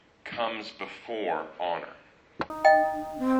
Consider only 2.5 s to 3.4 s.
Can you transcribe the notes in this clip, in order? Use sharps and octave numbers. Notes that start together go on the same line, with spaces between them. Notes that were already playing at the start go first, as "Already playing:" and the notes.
Already playing: D#4
D#5 G5
C4